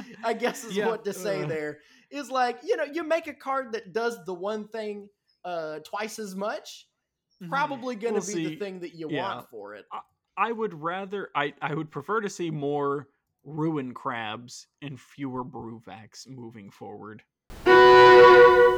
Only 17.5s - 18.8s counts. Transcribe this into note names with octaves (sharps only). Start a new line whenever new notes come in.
F#4 B4